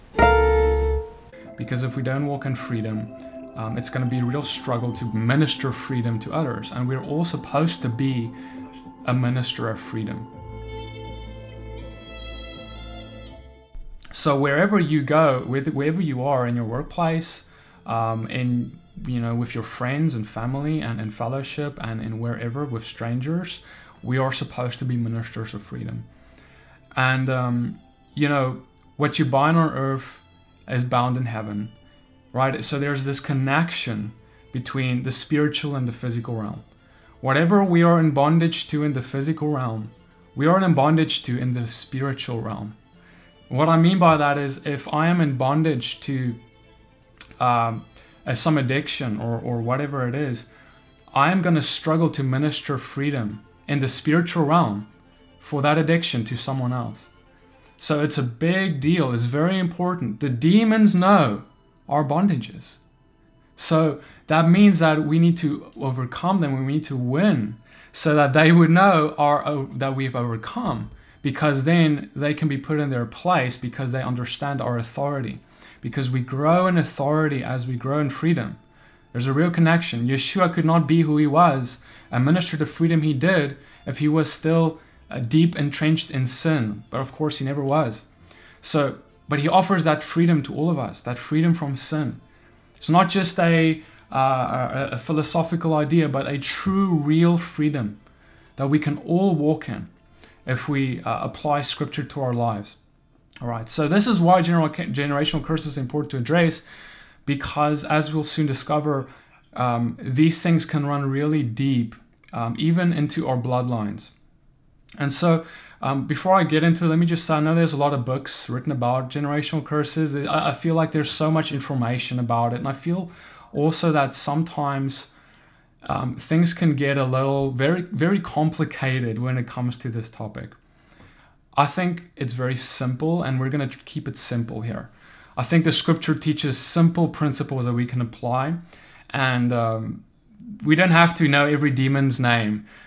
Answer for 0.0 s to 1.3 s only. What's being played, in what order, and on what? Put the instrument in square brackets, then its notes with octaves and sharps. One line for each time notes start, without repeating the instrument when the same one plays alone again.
[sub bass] C#2 [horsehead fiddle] A4 [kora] A#4 F5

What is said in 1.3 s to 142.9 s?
Because if we don't walk in freedom, um, it's going to be a real struggle to minister freedom to others. And we're all supposed to be a minister of freedom. So wherever you go, wherever you are in your workplace, um, in you know with your friends and family and in fellowship and in wherever with strangers, we are supposed to be ministers of freedom. And um, you know what you bind on earth is bound in heaven, right? So there's this connection between the spiritual and the physical realm. Whatever we are in bondage to in the physical realm, we are in bondage to in the spiritual realm. What I mean by that is if I am in bondage to um, some addiction or, or whatever it is, I am going to struggle to minister freedom in the spiritual realm for that addiction to someone else. So it's a big deal. It's very important. The demons know our bondages. So that means that we need to overcome them. We need to win so that they would know our, that we've overcome because then they can be put in their place because they understand our authority. Because we grow in authority as we grow in freedom. There's a real connection. Yeshua could not be who he was and minister the freedom he did if he was still uh, deep entrenched in sin. But of course, he never was. So, but he offers that freedom to all of us, that freedom from sin. It's not just a, uh, a, philosophical idea, but a true, real freedom that we can all walk in if we uh, apply scripture to our lives. All right, so this is why general, generational curses is important to address because, as we'll soon discover, um, these things can run really deep, um, even into our bloodlines. And so, um, before I get into it, let me just say I know there's a lot of books written about generational curses. I, I feel like there's so much information about it, and I feel also that sometimes um, things can get a little very, very complicated when it comes to this topic. I think it's very simple, and we're going to keep it simple here. I think the scripture teaches simple principles that we can apply, and um, we don't have to know every demon's name